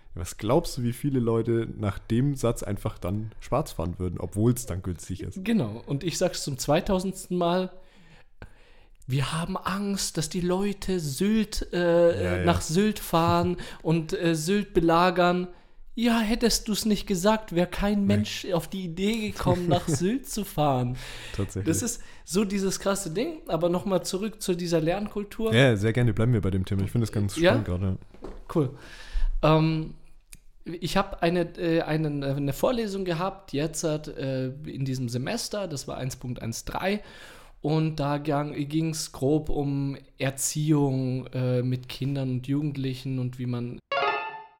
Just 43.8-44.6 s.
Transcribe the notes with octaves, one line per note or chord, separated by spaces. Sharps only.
C#5
F5
G#4
A5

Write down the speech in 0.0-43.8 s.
Was glaubst du, wie viele Leute nach dem Satz einfach dann schwarz fahren würden, obwohl es dann günstig ist? Genau, und ich sag's zum 2000. Mal, wir haben Angst, dass die Leute Sylt äh, ja, ja. nach Sylt fahren und äh, Sylt belagern. ja, hättest du es nicht gesagt, wäre kein Mensch auf die Idee gekommen, nach Sylt zu fahren. Tatsächlich. Das ist so dieses krasse Ding, aber nochmal zurück zu dieser Lernkultur. Ja, sehr gerne bleiben wir bei dem Thema. Ich finde das ganz Ja? spannend gerade. Cool. Ähm, ich habe eine, äh, einen, äh, eine Vorlesung gehabt, jetzt äh, in diesem Semester, das war 1.13. Und da ging es grob um Erziehung äh, mit Kindern und Jugendlichen und wie man,